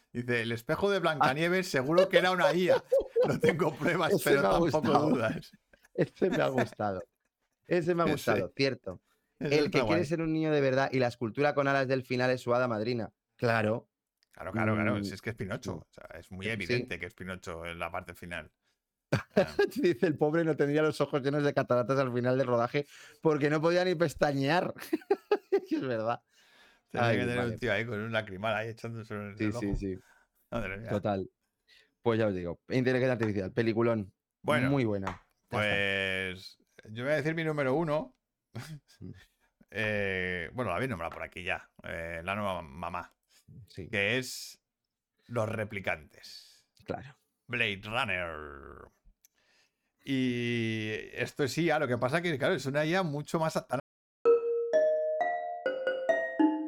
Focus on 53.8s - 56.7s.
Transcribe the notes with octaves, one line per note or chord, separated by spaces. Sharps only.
A#4
D#5
F5
C5
C5
E5
D#4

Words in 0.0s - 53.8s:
Dice, el espejo de Blancanieves seguro que era una IA. No tengo pruebas, Ese pero tampoco gustado. dudas. Ese me ha gustado. Ese me ha Ese. gustado, cierto. El que quiere guay. ser un niño de verdad y la escultura con alas del final es su hada madrina. Claro. Claro, claro, claro. Mm, Si es que es Pinocho. mm. O sea, es muy Sí. evidente que es Pinocho en la parte final. Ah, Dice el pobre no tendría los ojos llenos de cataratas al final del rodaje porque no podía ni pestañear. es verdad. Tenía Ay, que tener vale. un tío ahí con un lacrimal ahí echándose en Sí, el sí, ojo. sí. Madre mía. Total. Pues ya os digo. Inteligencia artificial, peliculón. Bueno, Muy buena. Pues yo voy a decir mi número uno. Mm. Eh, bueno, la habéis nombrado por aquí ya. eh, la nueva mamá. Sí, Que es Los Replicantes. claro. Blade Runner. Y esto es IA, lo que pasa que, claro, es una IA mucho más tan